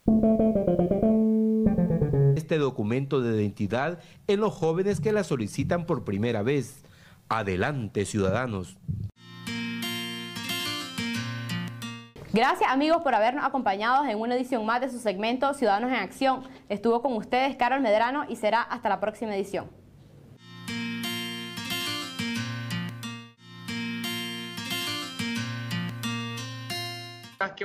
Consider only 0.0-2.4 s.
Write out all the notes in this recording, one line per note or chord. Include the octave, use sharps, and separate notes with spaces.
A3
A3
A3
G3
F3
F3
G3
A3
G3
F3
E3
D3
C#3